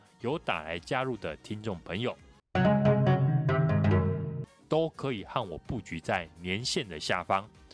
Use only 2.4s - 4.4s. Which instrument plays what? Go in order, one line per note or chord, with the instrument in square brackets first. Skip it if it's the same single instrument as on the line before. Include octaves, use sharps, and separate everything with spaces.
[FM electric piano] C3 [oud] F#3
[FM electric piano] C#3 [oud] G#3
[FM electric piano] C3 [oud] G#3
[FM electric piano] C#3 [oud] F#3
[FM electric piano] D#3
[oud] C3
[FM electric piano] D#3
[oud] G#2
G#2
F#2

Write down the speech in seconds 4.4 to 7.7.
都可以和我布局在年线的下方